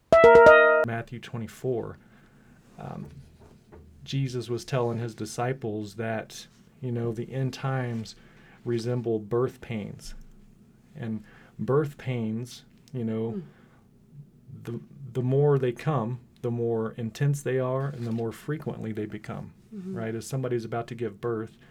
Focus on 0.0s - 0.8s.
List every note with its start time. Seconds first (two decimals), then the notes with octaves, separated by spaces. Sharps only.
0.13 E5
0.24 A#4
0.35 A#4
0.46 D#5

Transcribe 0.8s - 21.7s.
Matthew 24. Um, Jesus was telling his disciples that, you know, the end times resemble birth pains. And birth pains, you know, Mm. the, the more they come, the more intense they are and the more frequently they become, Mhm. right? As somebody's about to give birth,